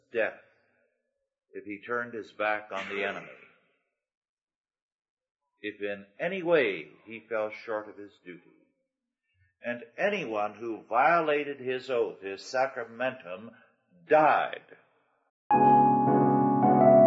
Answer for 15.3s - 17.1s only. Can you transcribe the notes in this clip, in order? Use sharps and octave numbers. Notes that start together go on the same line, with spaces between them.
C#3 G#3 B3 D4 F#4 G#5
C#3 G#3 B3 D4 F#4
C#3 G#3 B3 D4 F#4 F#5
E5